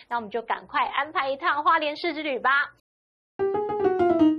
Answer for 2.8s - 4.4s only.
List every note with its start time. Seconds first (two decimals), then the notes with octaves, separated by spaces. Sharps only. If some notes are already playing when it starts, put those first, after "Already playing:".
3.39 G4
3.54 G#4
3.69 G#4
3.80 G4
3.84 F#4
3.99 F4
4.10 E4
4.19 D#4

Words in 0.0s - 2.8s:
那我们就赶快安排一趟花莲市之旅吧。